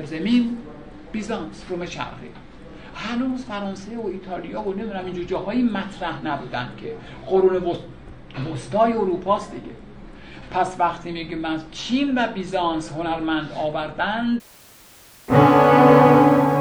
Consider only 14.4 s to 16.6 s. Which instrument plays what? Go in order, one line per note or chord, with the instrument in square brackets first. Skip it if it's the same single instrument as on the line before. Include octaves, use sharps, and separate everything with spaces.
[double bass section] D3 C#4 [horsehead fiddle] B3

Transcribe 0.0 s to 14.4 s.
زمین بیزانس روم شرقی. هنوز فرانسه و ایتالیا و نمی‌دونم اینجور جاهایی مطرح نبودن که. قرون وسطای اروپاست دیگه. پس وقتی میگیم من چین و بیزانس هنرمند آوردند